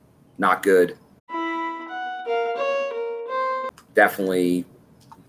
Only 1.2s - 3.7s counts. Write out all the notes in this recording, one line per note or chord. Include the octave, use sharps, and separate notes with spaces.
E4 B5
F#5
A#4 F5
C#5
A#4
C5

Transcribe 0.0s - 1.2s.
not good.